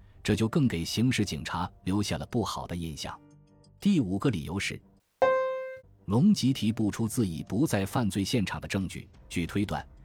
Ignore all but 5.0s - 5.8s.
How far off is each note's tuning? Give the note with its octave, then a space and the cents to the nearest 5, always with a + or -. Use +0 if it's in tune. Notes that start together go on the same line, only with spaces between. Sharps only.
C5 -5